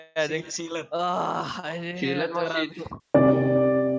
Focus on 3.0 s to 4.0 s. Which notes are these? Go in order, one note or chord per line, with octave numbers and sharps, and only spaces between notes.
C3 D5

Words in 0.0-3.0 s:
anjing. Si, si LED. Ah, anjing. Si Led acara- masih itu.